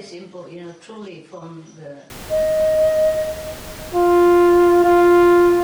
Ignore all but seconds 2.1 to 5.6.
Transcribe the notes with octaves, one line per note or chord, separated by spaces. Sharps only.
D#5
F4
F4